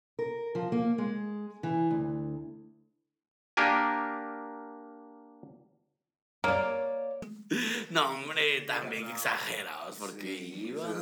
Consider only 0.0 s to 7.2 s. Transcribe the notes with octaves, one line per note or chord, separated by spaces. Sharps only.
A#4
F3
A#3
G#3
E3
D2
A#3 D4 G4 A#4 G#5
A#3 C#5 D5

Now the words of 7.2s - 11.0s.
No, hombre, también exagerados porque iban.